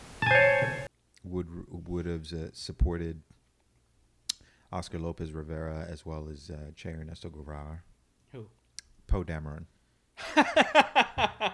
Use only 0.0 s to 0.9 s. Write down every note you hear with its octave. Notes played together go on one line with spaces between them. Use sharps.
C5 C#5 G#5 A5